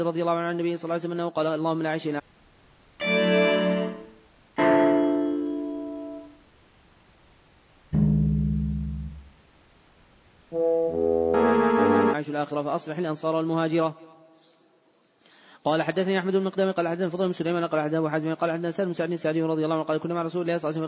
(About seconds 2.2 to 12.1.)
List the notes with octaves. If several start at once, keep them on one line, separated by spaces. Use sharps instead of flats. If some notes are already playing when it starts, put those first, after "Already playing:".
F#3 A3 D4 E4 D5 A#5 C6
D4 E4 F4 A4 C5 E5
C#2 D#3 G#3 C#4
E3
E2
A3 A#3 G#4
G2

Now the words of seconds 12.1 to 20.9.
عيش الآخرة فأصلح الانصار والمهاجرة. قال حدثني أحمد بن مقدام قال حدثنا فضل بن سليمان قال حدثنا أبو حازم قال حدثنا سالم سعد السعدي رضي الله عنه قال كنا مع رسول الله صلى الله عليه